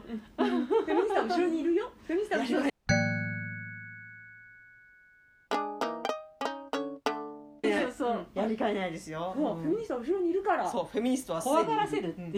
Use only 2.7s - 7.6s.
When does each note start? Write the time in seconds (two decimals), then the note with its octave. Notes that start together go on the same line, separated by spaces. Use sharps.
2.89 A2 E3 F#3 A#3 D5 F#6 G#6 C#7
5.51 G#3 D4 G#4
5.81 E3 A#3 D#4
6.05 D#5 G5
6.41 C#4 D#4
6.73 D3 C#4 C#5
7.06 D3 A3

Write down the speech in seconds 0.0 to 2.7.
フェミニストは後ろにいるよ。フェミニストは後ろに。